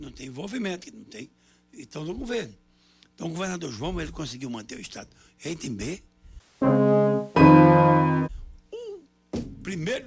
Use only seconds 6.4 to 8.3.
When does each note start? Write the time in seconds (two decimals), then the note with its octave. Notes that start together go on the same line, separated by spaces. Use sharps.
6.62 C#3 G#3 C4
7.36 F2 D#3 F3 D#4 B4 D#7